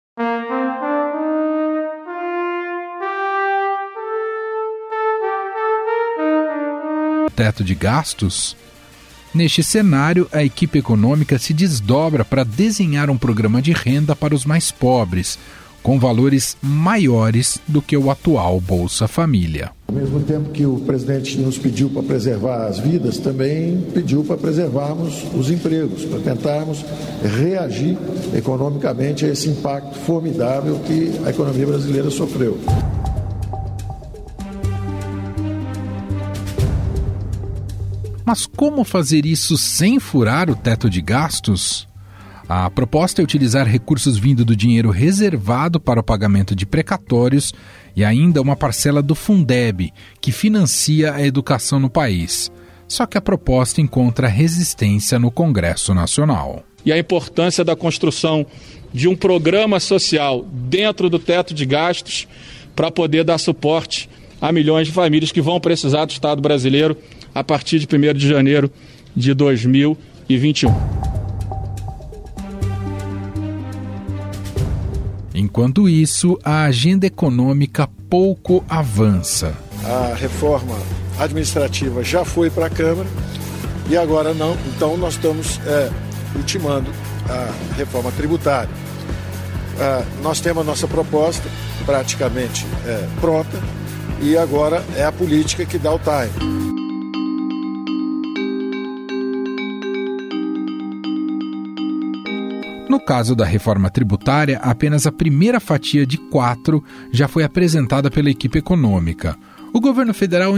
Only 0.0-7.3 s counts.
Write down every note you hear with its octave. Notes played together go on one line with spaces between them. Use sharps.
A#3
C4
D4
D#4
F4
G4
A4
A4
G4
A4
A#4
D#4
D4
D#4